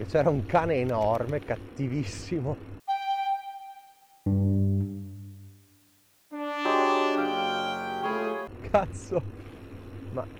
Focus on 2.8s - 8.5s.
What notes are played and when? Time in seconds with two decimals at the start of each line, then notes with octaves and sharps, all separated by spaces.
2.88 G5
4.26 G2
6.33 D4
6.65 F#3 G#3 G4
7.18 F#1 F#3 F5 G5
8.04 A3 F4 G#4 C#5 B5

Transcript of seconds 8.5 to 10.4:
cazzo, ma